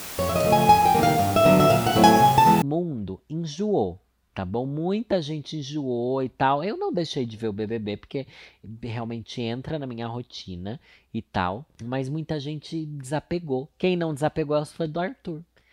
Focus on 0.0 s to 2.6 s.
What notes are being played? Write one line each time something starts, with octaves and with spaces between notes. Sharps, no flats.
F2 C#5
E5
D#5
C#3 F3 A3
G#5
F2 G#5
G5
C3 D#3 G3 A#3
F5
G2
E5
D3 F#3 B3 D4
E5
A#2 F5
F#5
F#3 A3 C4 E4
G#5
C3
A5
E3 G#3 B3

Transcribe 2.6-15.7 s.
mundo enjoou, tá bom? Muita gente enjoou e tal. Eu não deixei de ver o BBB porque realmente entra na minha rotina e tal. Mas muita gente desapegou. Quem não desapegou foi do Arthur.